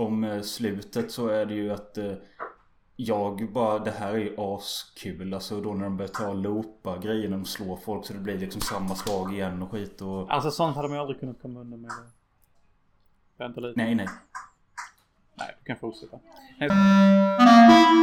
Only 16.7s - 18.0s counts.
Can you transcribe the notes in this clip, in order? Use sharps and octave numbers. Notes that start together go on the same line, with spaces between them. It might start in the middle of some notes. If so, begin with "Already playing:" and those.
Already playing: G3
B3
A#3
E4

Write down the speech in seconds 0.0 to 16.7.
om eh, slutet så är det ju att eh, jag bara, det här är ju askul. Alltså då när de börjar ta och loopa grejer när de slår folk så det blir liksom samma slag igen och skit och... Alltså sånt hade man ju aldrig kunnat komma undan med. Vänta lite. Nej, nej. Nej, du kan fortsätta. Nej,